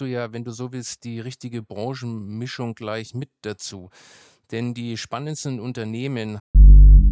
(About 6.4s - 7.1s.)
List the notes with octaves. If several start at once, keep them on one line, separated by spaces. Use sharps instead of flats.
G1